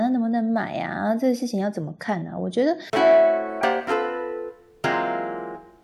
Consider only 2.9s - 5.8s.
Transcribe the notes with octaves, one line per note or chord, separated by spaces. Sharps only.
A3 C4 C#4 E4 F#4
A#3 G4 C5 D5 F#5
C4 F4 G4 A4 B4
E3 F#3 G#3 A#3 C4 F4